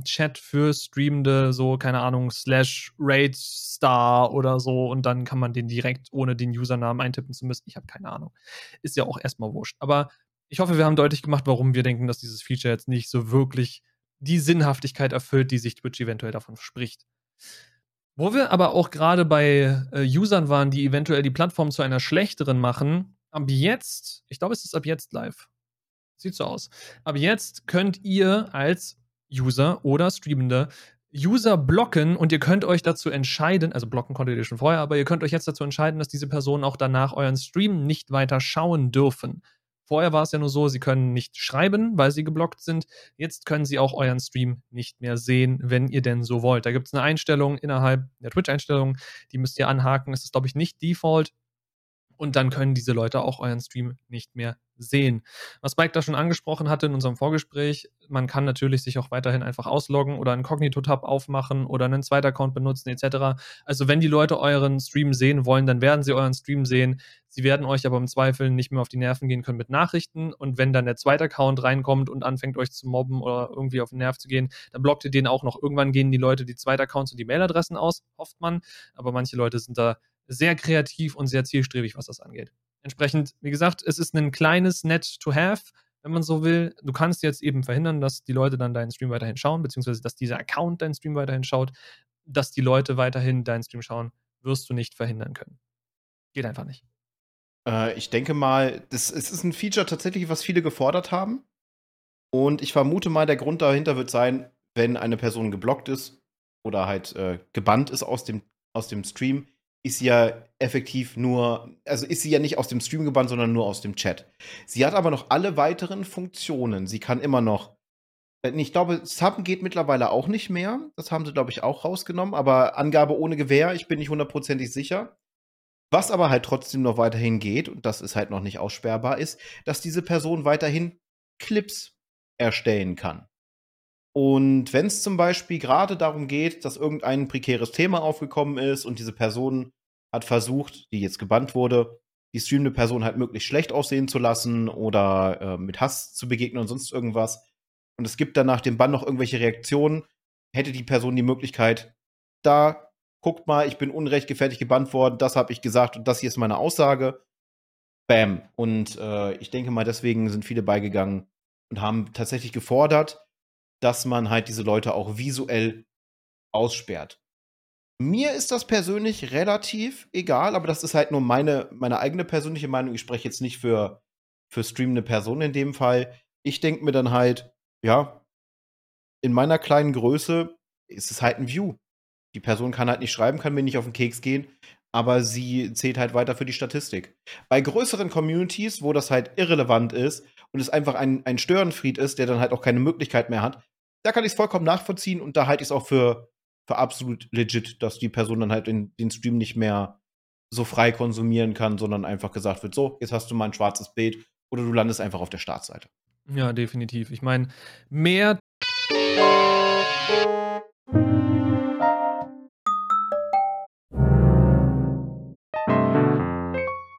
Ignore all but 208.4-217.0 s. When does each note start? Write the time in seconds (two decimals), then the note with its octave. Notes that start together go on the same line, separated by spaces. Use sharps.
208.62 B4
208.91 D4 G4 A4 C#5 D5 A#5
209.17 G3 A4 C#5 D#5 F5 F#5 C6
210.09 G#3 G#4 A4
210.92 G2 A#2 C4 D4 D#4
211.80 D#5 F5 A#5
212.66 D#6
212.90 E6
213.12 D5
213.33 G5
213.95 C#2 C3 D#3 E3 F#3
215.54 D#5 A5
215.67 G2 C3 A3 D#5 E5 C6
215.94 B2 D3 A3
216.19 F2
216.54 C5 C#7
216.67 C#6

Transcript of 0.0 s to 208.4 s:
Chat für Streamende, so, keine Ahnung, slash Raid Star oder so. Und dann kann man den direkt ohne den Usernamen eintippen zu müssen. Ich habe keine Ahnung. Ist ja auch erstmal wurscht. Aber ich hoffe, wir haben deutlich gemacht, warum wir denken, dass dieses Feature jetzt nicht so wirklich die Sinnhaftigkeit erfüllt, die sich Twitch eventuell davon verspricht. Wo wir aber auch gerade bei äh, Usern waren, die eventuell die Plattform zu einer schlechteren machen, ab jetzt, ich glaube, es ist ab jetzt live. Sieht so aus. Ab jetzt könnt ihr als User oder Streamende User blocken und ihr könnt euch dazu entscheiden, also blocken konntet ihr schon vorher, aber ihr könnt euch jetzt dazu entscheiden, dass diese Personen auch danach euren Stream nicht weiter schauen dürfen. Vorher war es ja nur so, sie können nicht schreiben, weil sie geblockt sind. Jetzt können sie auch euren Stream nicht mehr sehen, wenn ihr denn so wollt. Da gibt es eine Einstellung innerhalb der Twitch-Einstellung, die müsst ihr anhaken. Es ist, glaube ich, nicht Default. Und dann können diese Leute auch euren Stream nicht mehr sehen. Was Mike da schon angesprochen hatte in unserem Vorgespräch, man kann natürlich sich auch weiterhin einfach ausloggen oder einen Cognito-Tab aufmachen oder einen zweiten Account benutzen etc. Also wenn die Leute euren Stream sehen wollen, dann werden sie euren Stream sehen. Sie werden euch aber im Zweifel nicht mehr auf die Nerven gehen können mit Nachrichten. Und wenn dann der zweite Account reinkommt und anfängt euch zu mobben oder irgendwie auf den Nerv zu gehen, dann blockt ihr den auch noch. Irgendwann gehen die Leute die zweiten Accounts und die Mailadressen aus, hofft man. Aber manche Leute sind da sehr kreativ und sehr zielstrebig, was das angeht. Entsprechend, wie gesagt, es ist ein kleines Net to have, wenn man so will. Du kannst jetzt eben verhindern, dass die Leute dann deinen Stream weiterhin schauen, beziehungsweise dass dieser Account deinen Stream weiterhin schaut. Dass die Leute weiterhin deinen Stream schauen, wirst du nicht verhindern können. Geht einfach nicht. Äh, ich denke mal, das, es ist ein Feature tatsächlich, was viele gefordert haben. Und ich vermute mal, der Grund dahinter wird sein, wenn eine Person geblockt ist oder halt äh, gebannt ist aus dem, aus dem Stream, ist sie ja effektiv nur, also ist sie ja nicht aus dem Stream gebannt, sondern nur aus dem Chat. Sie hat aber noch alle weiteren Funktionen. Sie kann immer noch, äh, ich glaube, Subben geht mittlerweile auch nicht mehr. Das haben sie, glaube ich, auch rausgenommen. Aber Angabe ohne Gewehr, ich bin nicht hundertprozentig sicher. Was aber halt trotzdem noch weiterhin geht, und das ist halt noch nicht aussperrbar, ist, dass diese Person weiterhin Clips erstellen kann. Und wenn es zum Beispiel gerade darum geht, dass irgendein prekäres Thema aufgekommen ist und diese Person hat versucht, die jetzt gebannt wurde, die streamende Person halt möglichst schlecht aussehen zu lassen oder äh, mit Hass zu begegnen und sonst irgendwas. Und es gibt dann nach dem Bann noch irgendwelche Reaktionen, hätte die Person die Möglichkeit, da guckt mal, ich bin unrechtfertigt gebannt worden, das habe ich gesagt und das hier ist meine Aussage. Bam. Und äh, ich denke mal, deswegen sind viele beigegangen und haben tatsächlich gefordert, dass man halt diese Leute auch visuell aussperrt. Mir ist das persönlich relativ egal, aber das ist halt nur meine, meine eigene persönliche Meinung. Ich spreche jetzt nicht für, für streamende Personen in dem Fall. Ich denke mir dann halt, ja, in meiner kleinen Größe ist es halt ein View. Die Person kann halt nicht schreiben, kann mir nicht auf den Keks gehen, aber sie zählt halt weiter für die Statistik. Bei größeren Communities, wo das halt irrelevant ist und es einfach ein, ein Störenfried ist, der dann halt auch keine Möglichkeit mehr hat, da kann ich es vollkommen nachvollziehen und da halte ich es auch für, für absolut legit, dass die Person dann halt in, den Stream nicht mehr so frei konsumieren kann, sondern einfach gesagt wird, so, jetzt hast du mal ein schwarzes Bild oder du landest einfach auf der Startseite. Ja, definitiv. Ich meine, mehr